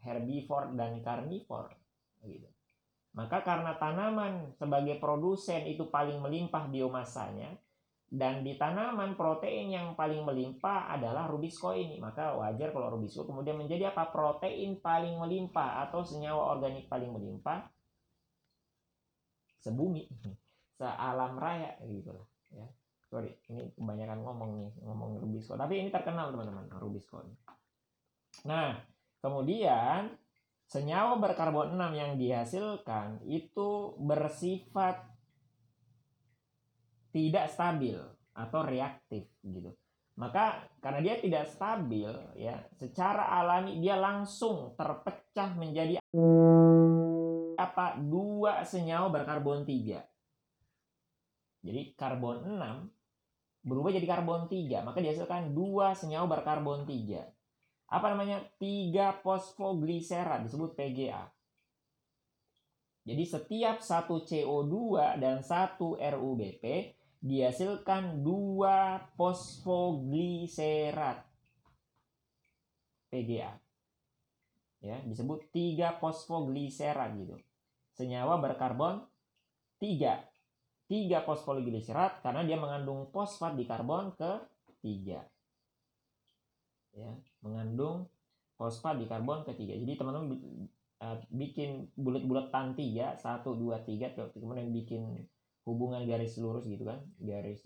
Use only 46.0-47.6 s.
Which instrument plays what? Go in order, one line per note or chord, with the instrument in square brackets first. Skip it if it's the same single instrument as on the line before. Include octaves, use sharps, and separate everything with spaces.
[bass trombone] E3